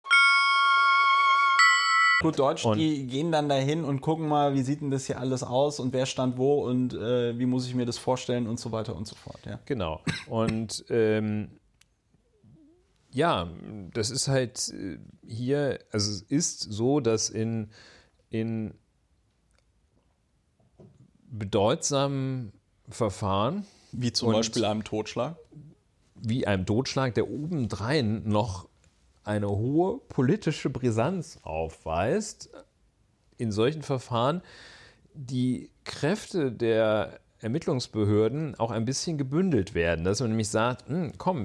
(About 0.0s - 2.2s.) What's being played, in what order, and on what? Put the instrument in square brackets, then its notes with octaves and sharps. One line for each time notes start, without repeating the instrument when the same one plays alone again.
[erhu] C#6 [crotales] F6 C#7
[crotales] E6 B6